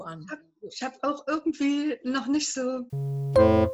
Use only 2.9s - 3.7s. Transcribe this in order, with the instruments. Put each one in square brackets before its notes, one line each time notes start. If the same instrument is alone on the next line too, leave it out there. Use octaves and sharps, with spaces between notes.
[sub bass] C#3
[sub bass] F2 [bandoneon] A2 [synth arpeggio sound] C5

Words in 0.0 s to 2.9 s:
an. Ich habe hab auch irgendwie noch nicht so